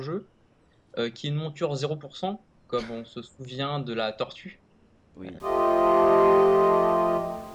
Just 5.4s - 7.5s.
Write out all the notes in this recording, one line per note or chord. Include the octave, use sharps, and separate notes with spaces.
F3 A3 F4 G4 D#5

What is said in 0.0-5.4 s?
jeu, qui est une monture 0%, comme on se souvient de la tortue, euh,